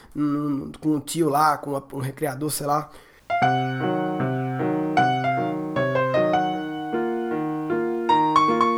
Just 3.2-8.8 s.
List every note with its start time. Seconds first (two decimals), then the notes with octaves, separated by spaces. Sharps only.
3.30 F5
3.42 C3 F#5
3.80 D#3 F#3
4.20 C3
4.59 D#3 F#3
4.97 C3 F#5
5.24 F5
5.37 D#3 F#3
5.76 C3 C#5
5.95 C5
6.14 D#3 F#3 D#5
6.33 F#5
6.54 D#3
6.93 A#3 F4
7.31 D#3
7.70 A#3 F4
8.09 D#3 A#5
8.36 C#6
8.48 A#3 F4
8.61 C#6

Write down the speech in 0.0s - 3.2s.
um, com um tio lá, com um recreador, sei lá